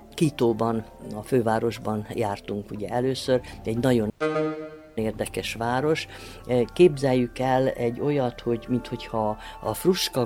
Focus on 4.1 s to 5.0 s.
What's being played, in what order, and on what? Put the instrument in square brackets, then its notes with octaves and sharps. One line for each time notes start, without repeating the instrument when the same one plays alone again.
[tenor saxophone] D#3
D#3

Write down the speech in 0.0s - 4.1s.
Kitóban, a fővárosban jártunk ugye először, egy nagyon